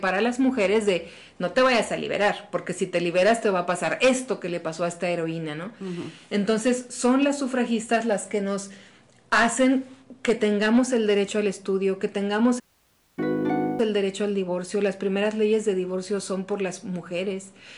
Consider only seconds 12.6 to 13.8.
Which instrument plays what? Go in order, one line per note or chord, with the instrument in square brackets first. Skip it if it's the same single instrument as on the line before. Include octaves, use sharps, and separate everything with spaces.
[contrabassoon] G#1 [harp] F#4 B4
[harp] D4 F#5